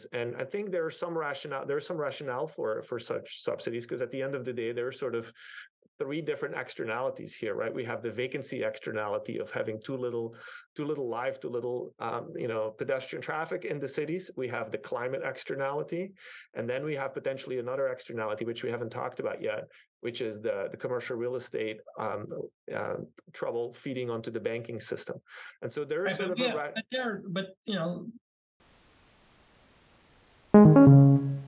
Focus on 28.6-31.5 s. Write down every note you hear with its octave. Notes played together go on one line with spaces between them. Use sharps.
G#3
D#3
C#4
C#3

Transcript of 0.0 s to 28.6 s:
And I think there are some rationale. There's some rationale for for such subsidies because at the end of the day, they're sort of three different externalities here, right? We have the vacancy externality of having too little, too little life, too little, um, you know, pedestrian traffic in the cities. We have the climate externality, and then we have potentially another externality which we haven't talked about yet, which is the the commercial real estate um, uh, trouble feeding onto the banking system. And so there's right, sort of yeah, a but there, but you know.